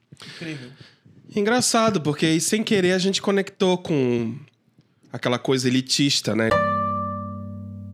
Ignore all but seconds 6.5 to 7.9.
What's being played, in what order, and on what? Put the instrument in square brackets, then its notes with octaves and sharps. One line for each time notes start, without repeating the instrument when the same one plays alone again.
[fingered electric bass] G2 E3 G3 A#3 [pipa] D5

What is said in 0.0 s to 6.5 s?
Incrível. Engraçado, porque aí, sem querer a gente conectou com aquela coisa elitista, né?